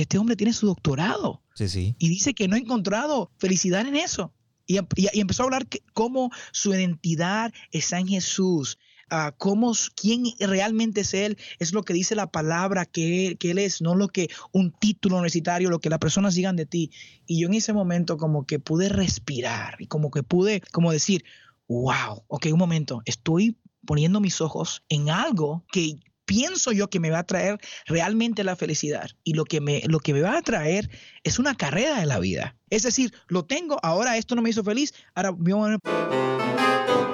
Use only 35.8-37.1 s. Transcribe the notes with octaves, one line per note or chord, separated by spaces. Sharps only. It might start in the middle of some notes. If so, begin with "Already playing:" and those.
E3 F3 G#3 A3 D4 B4
C3
B2 A3 A4
C4 G#4
G2 B2 D3 B3